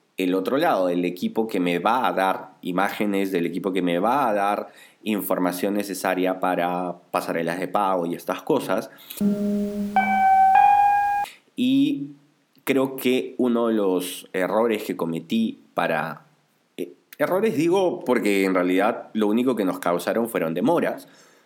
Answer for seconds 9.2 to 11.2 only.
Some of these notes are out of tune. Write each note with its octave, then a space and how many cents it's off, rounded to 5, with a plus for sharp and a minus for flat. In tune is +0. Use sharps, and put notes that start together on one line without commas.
G#3 -25
G5 -35
G#5 -35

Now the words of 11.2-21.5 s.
Y creo que uno de los errores que cometí para... Eh, errores digo porque en realidad lo único que nos causaron fueron demoras,